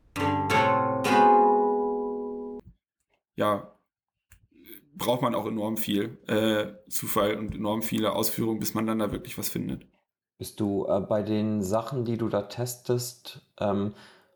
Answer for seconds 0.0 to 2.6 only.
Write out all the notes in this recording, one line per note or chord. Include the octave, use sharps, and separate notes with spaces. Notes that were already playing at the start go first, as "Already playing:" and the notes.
G2 D3
A2 C3 F4 A4 C#5 F#5
G#3 B3 F4 F#4 C5 B5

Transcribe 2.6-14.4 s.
ja, braucht man auch enorm viel äh, Zufall und enorm viele Ausführungen, bis man dann da wirklich was findet. Bist du äh, bei den Sachen, die du da testest, ähm,